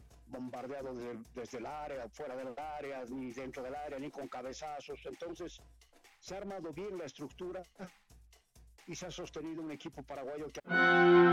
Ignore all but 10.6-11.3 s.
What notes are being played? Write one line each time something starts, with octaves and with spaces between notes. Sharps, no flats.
F3 C4 F4 F#5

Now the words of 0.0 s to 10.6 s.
bombardeado desde, desde el área, fuera del área, ni dentro del área, ni con cabezazos. Entonces, se ha armado bien la estructura y se ha sostenido un equipo paraguayo que